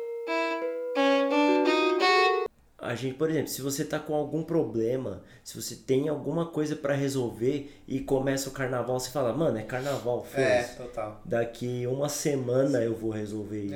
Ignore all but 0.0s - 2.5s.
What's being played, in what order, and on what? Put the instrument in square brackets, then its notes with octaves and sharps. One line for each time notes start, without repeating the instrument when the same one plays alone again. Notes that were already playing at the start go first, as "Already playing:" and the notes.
Already playing: [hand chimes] A#4
[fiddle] E4
[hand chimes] B4
[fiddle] C#4
[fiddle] D4 [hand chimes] B4
[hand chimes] F#4
[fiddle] D#4 [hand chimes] F4
[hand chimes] F#4
[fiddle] F#4 [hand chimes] G4
[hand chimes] G#4
A4
A#4